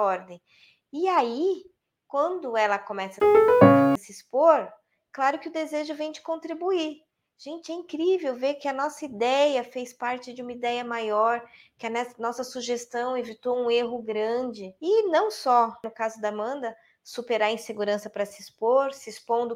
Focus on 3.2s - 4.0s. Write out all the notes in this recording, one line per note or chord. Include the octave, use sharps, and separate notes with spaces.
G#4
A4
B4
C#3 C#5